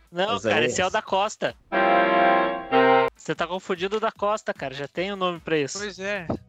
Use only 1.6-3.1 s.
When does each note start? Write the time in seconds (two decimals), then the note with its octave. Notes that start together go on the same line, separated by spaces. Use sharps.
1.73 F3 G3 A#3 C4 E4 C#5
2.71 C3 C4 A#4